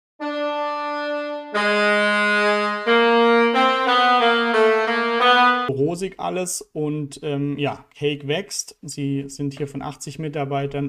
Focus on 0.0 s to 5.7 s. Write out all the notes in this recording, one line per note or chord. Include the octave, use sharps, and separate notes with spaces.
D4
G#3
A#3
C4
B3
A#3
A3
A#3
B3